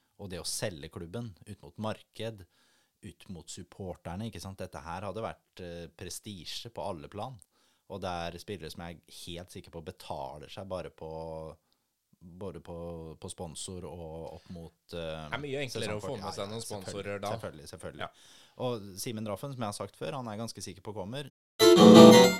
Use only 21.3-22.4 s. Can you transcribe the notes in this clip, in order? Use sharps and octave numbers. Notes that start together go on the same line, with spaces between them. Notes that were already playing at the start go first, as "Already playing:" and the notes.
E4 F4 A4 E5
A1 G#2 E3 F#3
A2 C#3 E3 G3 D4 D#4
C3 F#3 B4 A#5 C6
F5